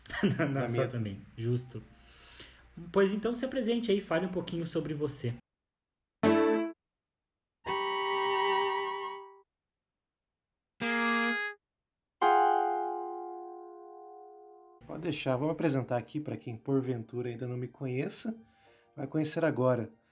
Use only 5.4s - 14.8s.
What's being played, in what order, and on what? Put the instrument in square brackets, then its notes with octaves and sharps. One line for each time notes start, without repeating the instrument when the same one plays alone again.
[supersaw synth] A3 [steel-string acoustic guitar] D4 A4 [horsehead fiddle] E4
[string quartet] G4 A#5 B5 C#6
[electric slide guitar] A#3 [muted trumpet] G#4
[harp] F4 G#4 F#5 G5 C6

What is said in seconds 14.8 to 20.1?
Pode deixar, vou me apresentar aqui para quem porventura ainda não me conheça, vai conhecer agora.